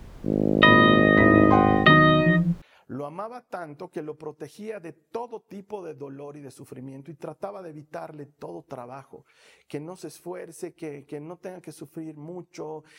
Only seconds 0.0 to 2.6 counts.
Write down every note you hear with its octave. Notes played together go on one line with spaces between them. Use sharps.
G#1
A#2 D#5 B5
D#2 A2 D#4 E4 B6
F#5 G5 C6
E1 D#3 F#3 B3 D#4 D#5
E3 F3